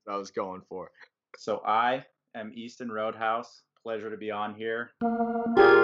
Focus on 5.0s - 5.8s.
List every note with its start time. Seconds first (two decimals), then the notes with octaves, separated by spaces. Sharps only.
5.01 A#3
5.57 A#2 F4 G4 G#4 G#6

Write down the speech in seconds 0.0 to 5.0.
That I was going for. So I am Easton Roadhouse. Pleasure to be on here.